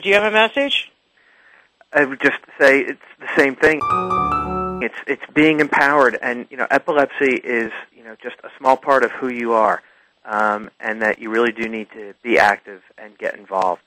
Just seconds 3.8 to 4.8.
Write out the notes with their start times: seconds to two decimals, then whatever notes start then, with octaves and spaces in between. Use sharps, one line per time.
3.81 D6
3.90 F#3 D#6
4.10 D6
4.17 D2
4.32 E6
4.45 F#3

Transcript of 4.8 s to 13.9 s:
It's it's being empowered, and you know, epilepsy is you know just a small part of who you are, um, and that you really do need to be active and get involved.